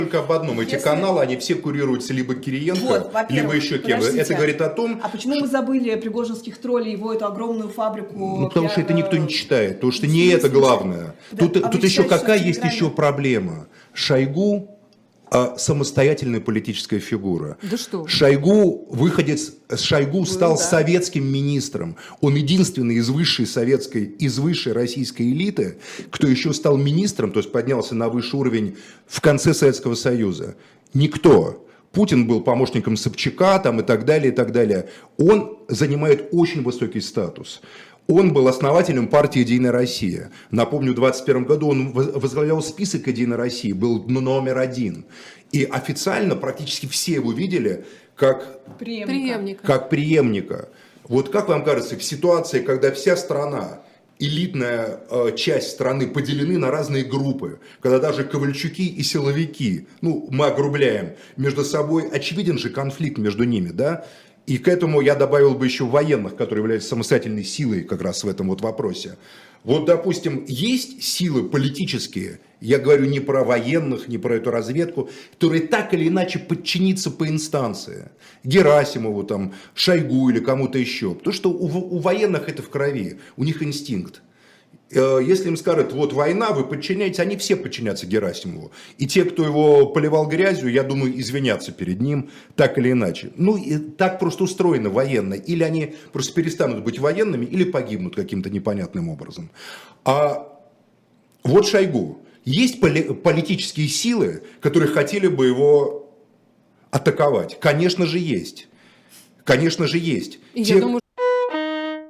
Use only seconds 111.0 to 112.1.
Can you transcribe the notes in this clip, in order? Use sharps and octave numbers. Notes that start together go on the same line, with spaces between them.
B4
D#4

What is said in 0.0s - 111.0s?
только об одном. Эти Если- каналы, они все курируются либо Кириенко, Вот, либо еще кем. Это говорит о том, А почему мы забыли пригожинских троллей, его эту огромную фабрику? Ну, потому что это пиар- никто не читает, потому что не это главное. Да, Тут, а тут еще какая есть еще проблема? Шойгу а, самостоятельная политическая фигура. Да что? Шойгу, выходец, Шойгу стал да. советским министром. Он единственный из высшей советской, из высшей российской элиты, кто еще стал министром, то есть поднялся на высший уровень в конце Советского Союза. Никто. Путин был помощником Собчака там, и так далее, и так далее. Он занимает очень высокий статус. Он был основателем партии «Единая Россия». Напомню, в 2021 году он воз- возглавлял список «Единой России», был номер один. И официально практически все его видели как. Преемника. как преемника. Вот как вам кажется, в ситуации, когда вся страна, элитная э, часть страны поделены на разные группы, когда даже ковальчуки и силовики, ну, мы огрубляем, между собой очевиден же конфликт между ними, да? И к этому я добавил бы еще военных, которые являются самостоятельной силой как раз в этом вот вопросе. Вот, допустим, есть силы политические, я говорю не про военных, не про эту разведку, которые так или иначе подчиниться по инстанции. Герасимову, там, Шойгу или кому-то еще. Потому что у, у военных это в крови, у них инстинкт. Э, если им скажут, вот война, вы подчиняетесь, они все подчинятся Герасимову. И те, кто его поливал грязью, я думаю, извинятся перед ним, так или иначе. Ну, и так просто устроено военно. Или они просто перестанут быть военными, или погибнут каким-то непонятным образом. А вот Шойгу. Есть поли- политические силы, которые хотели бы его атаковать? Конечно же, есть. Конечно же, есть. И Те- я думаю,